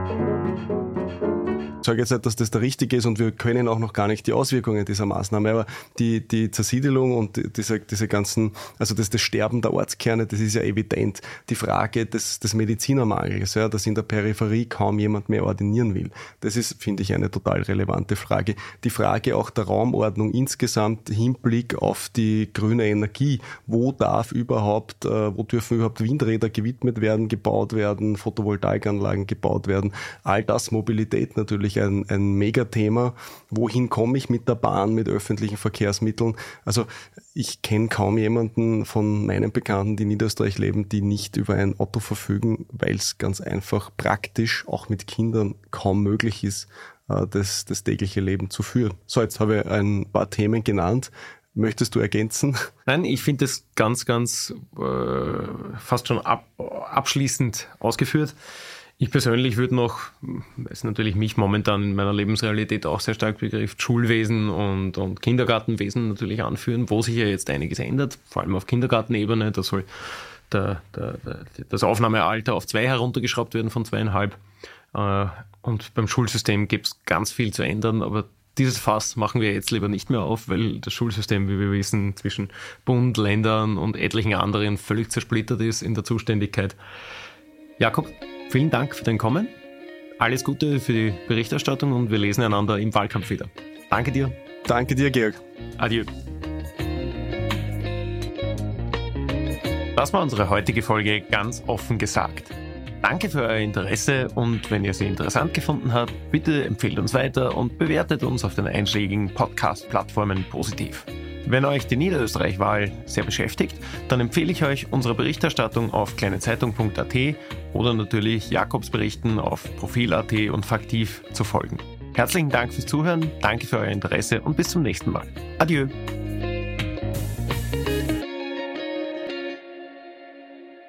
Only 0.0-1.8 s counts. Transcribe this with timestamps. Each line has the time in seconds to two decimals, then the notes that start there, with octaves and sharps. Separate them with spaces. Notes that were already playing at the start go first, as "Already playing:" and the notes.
Already playing: F#2
0.10 A3
0.19 D3 F3 B3
0.27 G#3
0.45 A2 F#3
0.70 F#3 G#3 B3
0.96 F2 F#3
1.21 F3 G#3 A3 D4 F4
1.47 D2 F#4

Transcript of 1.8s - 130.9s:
sage jetzt nicht, dass das der richtige ist und wir können auch noch gar nicht die Auswirkungen dieser Maßnahme, aber die, die Zersiedelung und diese, diese ganzen, also das, das Sterben der Ortskerne, das ist ja evident. Die Frage des, des Medizinermangels, ja, dass in der Peripherie kaum jemand mehr ordinieren will. Das ist, finde ich, eine total relevante Frage. Die Frage auch der Raumordnung insgesamt Hinblick auf die grüne Energie. Wo darf überhaupt, äh, wo dürfen überhaupt Windräder gewidmet werden, gebaut werden, Photovoltaikanlagen gebaut werden? all das Mobilität natürlich ein, ein Megathema. Wohin komme ich mit der Bahn, mit öffentlichen Verkehrsmitteln? Also ich kenne kaum jemanden von meinen Bekannten, die in Niederösterreich leben, die nicht über ein Auto verfügen, weil es ganz einfach praktisch auch mit Kindern kaum möglich ist, äh, das, das tägliche Leben zu führen. So, jetzt habe ich ein paar Themen genannt. Möchtest du ergänzen? Nein, ich finde das ganz, ganz äh, fast schon ab, abschließend ausgeführt. Ich persönlich würde noch, weil es natürlich mich momentan in meiner Lebensrealität auch sehr stark begrifft, Schulwesen und, und Kindergartenwesen natürlich anführen, wo sich ja jetzt einiges ändert, vor allem auf Kindergartenebene. Da soll der, der, der, das Aufnahmealter auf zwei heruntergeschraubt werden von zweieinhalb. Äh, und beim Schulsystem gibt es ganz viel zu ändern, aber dieses Fass machen wir jetzt lieber nicht mehr auf, weil das Schulsystem, wie wir wissen, zwischen Bund, Ländern und etlichen anderen völlig zersplittert ist in der Zuständigkeit. Jakob, Vielen Dank für dein Kommen. Alles Gute für die Berichterstattung und wir lesen einander im Wahlkampf wieder. Danke dir. Danke dir, Georg. Adieu. Das war unsere heutige Folge ganz offen gesagt. Danke für euer Interesse und wenn ihr sie interessant gefunden habt, bitte empfehlt uns weiter und bewertet uns auf den einschlägigen Podcast-Plattformen positiv. Wenn euch die Niederösterreich-Wahl sehr beschäftigt, dann empfehle ich euch unsere Berichterstattung auf kleinezeitung.at oder natürlich Jakobsberichten auf Profil.at und Faktiv zu folgen. Herzlichen Dank fürs Zuhören, danke für euer Interesse und bis zum nächsten Mal. Adieu.